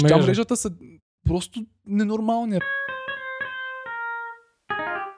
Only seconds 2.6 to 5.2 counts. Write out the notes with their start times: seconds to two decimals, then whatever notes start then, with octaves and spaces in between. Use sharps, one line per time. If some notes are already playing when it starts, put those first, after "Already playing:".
2.61 C#5
2.89 C5
3.08 C#5
3.17 C5
3.41 C#5
3.45 C5
3.86 A#4
4.70 G#4
4.79 D#4
4.87 F4
4.95 G4